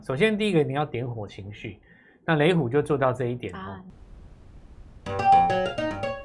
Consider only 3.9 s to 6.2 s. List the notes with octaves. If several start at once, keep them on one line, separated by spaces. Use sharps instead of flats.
G2
G4
F2
F#3
F5
D#4
G2
C#5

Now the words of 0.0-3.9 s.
首先，第一个你要点火情绪，那雷虎就做到这一点哦。